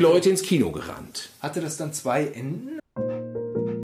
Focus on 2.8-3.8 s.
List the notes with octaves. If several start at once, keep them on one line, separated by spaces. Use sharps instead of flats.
A#2 A#3 D#4 C5
A#4
A#2 F3 G#3 A#4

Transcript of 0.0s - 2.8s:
Leute ins Kino gerannt. Hatte das dann zwei Enden?